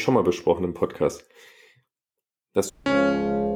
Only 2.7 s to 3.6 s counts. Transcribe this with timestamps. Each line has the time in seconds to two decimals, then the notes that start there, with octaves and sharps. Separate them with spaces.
2.86 C#2 C#3 F3 C#4